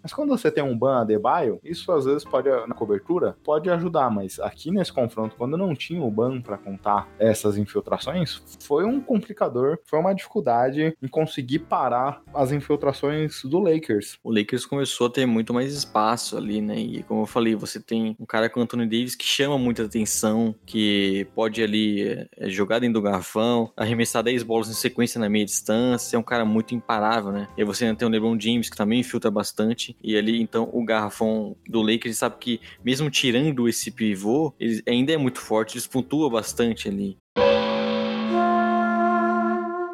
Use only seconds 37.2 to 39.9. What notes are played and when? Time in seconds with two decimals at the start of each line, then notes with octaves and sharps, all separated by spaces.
37.37 A3 G4 B4 C#5 A5
38.28 F4